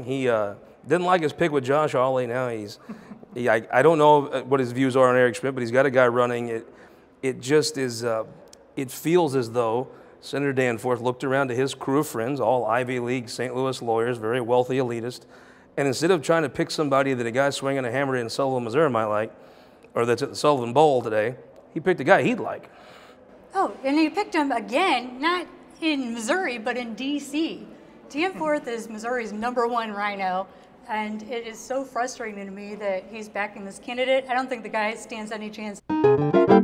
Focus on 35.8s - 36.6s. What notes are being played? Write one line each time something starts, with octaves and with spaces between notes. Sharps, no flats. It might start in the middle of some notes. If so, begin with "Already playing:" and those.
D#4
C3 G#4 G#5
D3 G5
C#4 F4 A#4 E5 F5
G3 A#3 E4 A4 F5 G5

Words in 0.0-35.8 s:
He uh, didn't like his pick with Josh Hawley. Now he's, he, I, I don't know uh, what his views are on Eric Schmitt, but he's got a guy running. It, it just is, uh, it feels as though Senator Danforth looked around to his crew of friends, all Ivy League St. Louis lawyers, very wealthy elitist, and instead of trying to pick somebody that a guy swinging a hammer in Sullivan, Missouri might like, or that's at the Sullivan Bowl today, he picked a guy he'd like. Oh, and he picked him again, not in Missouri, but in D.C. Danforth is Missouri's number one rhino, and it is so frustrating to me that he's backing this candidate. I don't think the guy stands any chance.